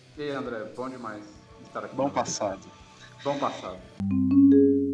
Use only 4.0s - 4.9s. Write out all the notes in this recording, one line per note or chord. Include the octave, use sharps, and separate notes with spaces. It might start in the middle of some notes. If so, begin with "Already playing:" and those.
Already playing: G2 G3
C4
C#4
G#4